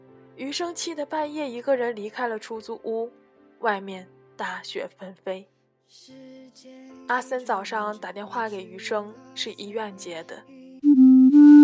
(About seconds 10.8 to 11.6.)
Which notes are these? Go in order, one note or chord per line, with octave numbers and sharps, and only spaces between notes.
D4
C4
D4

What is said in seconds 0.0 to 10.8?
余生气得半夜一个人离开了出租屋，外面大雪纷飞。阿森早上打电话给余生，是医院接的。